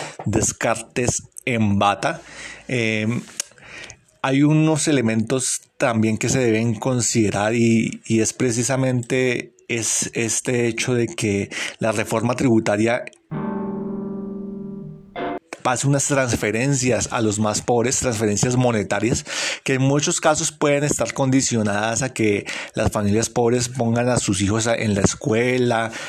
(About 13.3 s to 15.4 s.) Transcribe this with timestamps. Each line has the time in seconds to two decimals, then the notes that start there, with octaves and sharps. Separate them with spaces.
13.31 D#3 G3 A3
15.16 D4 F#4 G4 B4 C5 F5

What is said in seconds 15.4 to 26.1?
pase unas transferencias a los más pobres, transferencias monetarias, que en muchos casos pueden estar condicionadas a que las familias pobres pongan a sus hijos en la escuela,